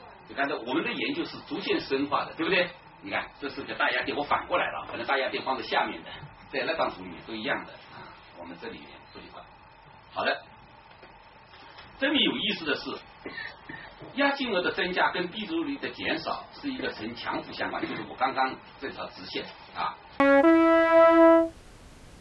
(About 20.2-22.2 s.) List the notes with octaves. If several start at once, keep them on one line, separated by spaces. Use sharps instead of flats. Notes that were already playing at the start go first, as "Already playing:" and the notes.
Already playing: C#4
E4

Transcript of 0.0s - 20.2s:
你看，这我们的研究是逐渐深化的，对不对？你看，这是个大压电，我反过来了，可能大压电放在下面的，在那张图里面都一样的啊。我们这里面不一块。好的，这里有意思的是。押金额的增加跟地租率的减少是一个呈强负相关，就是我刚刚这条直线啊。